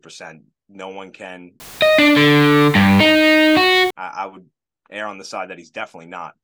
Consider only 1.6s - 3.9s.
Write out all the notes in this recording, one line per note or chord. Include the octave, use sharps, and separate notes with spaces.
D#5
D4
D3
G2
D#4
F#4